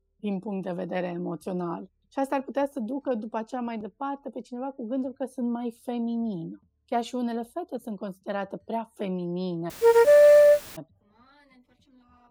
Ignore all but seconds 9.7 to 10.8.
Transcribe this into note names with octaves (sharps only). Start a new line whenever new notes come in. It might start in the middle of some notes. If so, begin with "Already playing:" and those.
A#4
A#4
D5